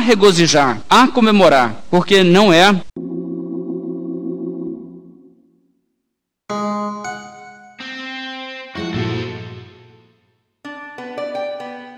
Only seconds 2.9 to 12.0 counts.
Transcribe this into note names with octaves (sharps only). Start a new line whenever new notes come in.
F3 A#3 C4 C#4 E4 F#4
G#3
F#5
C4
F3 G#3 E4 F#4 F#5
G2 A#2 F#4 A4 C5
D4
B3
D5
G5
B3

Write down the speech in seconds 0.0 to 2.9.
regozijar, a comemorar, porque não é